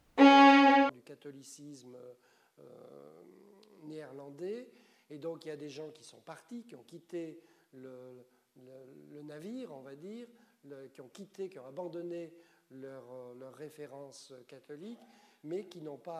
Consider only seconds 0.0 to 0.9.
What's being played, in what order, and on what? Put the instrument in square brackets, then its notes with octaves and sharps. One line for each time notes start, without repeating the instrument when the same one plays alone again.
[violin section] C#4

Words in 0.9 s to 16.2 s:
du catholicisme néerlandais. Et donc il y a des gens qui sont partis, qui ont quitté le, le, navire, on va dire, qui ont quitté, qui ont abandonné leur, euh, leur référence catholique, mais qui n'ont pas